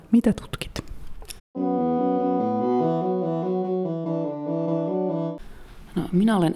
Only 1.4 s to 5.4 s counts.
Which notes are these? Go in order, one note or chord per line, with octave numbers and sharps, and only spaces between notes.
F#2 B3
E2
F#2
F#2
A2
B2
E3
F#3
E3
F#3
F#3
E3
E3 D4
D3
E3
E3
F#3
E3